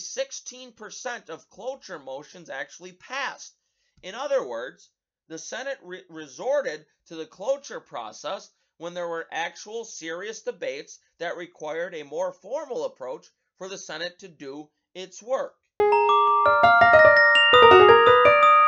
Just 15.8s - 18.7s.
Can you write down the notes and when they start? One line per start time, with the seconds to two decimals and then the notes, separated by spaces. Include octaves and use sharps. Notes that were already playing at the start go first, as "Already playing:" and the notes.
Already playing: G#4
15.92 A#5
16.09 D6
16.27 D6
16.46 D5 F6
16.63 F5 F6
16.81 F5 A#6
16.93 D#5
16.99 A#6
17.05 D5
17.17 A#6
17.35 F7
17.53 B4 D#6
17.62 A#4
17.70 F#4 D#6
17.80 G#4
17.88 A#4 G#6
18.06 B4 D#6
18.25 D5 D7
18.43 D#6